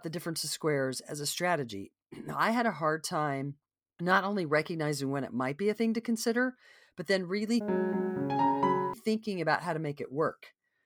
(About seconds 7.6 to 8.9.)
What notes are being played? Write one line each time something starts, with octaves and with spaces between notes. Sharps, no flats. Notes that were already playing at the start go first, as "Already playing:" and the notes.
Already playing: G#3
F#3
F#3
C#3
G#5
C#3 A#5
F#3 B5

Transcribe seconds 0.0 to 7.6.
the difference of squares as a strategy, I had a hard time not only recognizing when it might be a thing to consider, but then really